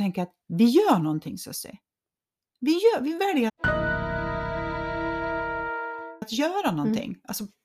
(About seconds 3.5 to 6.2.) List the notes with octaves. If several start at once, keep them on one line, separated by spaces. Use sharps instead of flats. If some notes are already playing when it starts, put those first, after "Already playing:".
D1 A#1 E4 A#4 D#5 F#6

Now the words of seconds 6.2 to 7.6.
att göra någonting. Alltså,